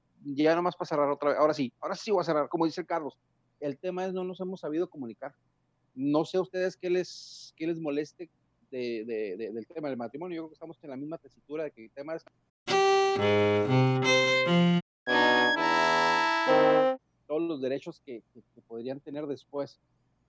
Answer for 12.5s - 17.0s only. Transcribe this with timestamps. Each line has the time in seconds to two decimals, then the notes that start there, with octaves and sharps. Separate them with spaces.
12.67 G4
13.20 G#2
13.69 C3
14.05 C5
14.46 F3
15.08 B2 D4 D#4 G#6
15.57 E2 E4 A5 A#5
16.48 D#3 C4